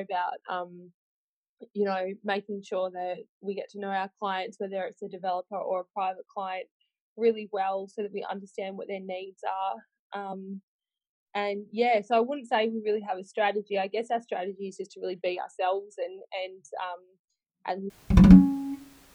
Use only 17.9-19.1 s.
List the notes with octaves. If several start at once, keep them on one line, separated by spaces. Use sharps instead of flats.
F#3
F3
F#3
C#4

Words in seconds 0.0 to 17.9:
about, um, you know, making sure that we get to know our clients, whether it's a developer or a private client, really well so that we understand what their needs are. Um, and yeah, so I wouldn't say we really have a strategy. I guess our strategy is just to really be ourselves and and um, and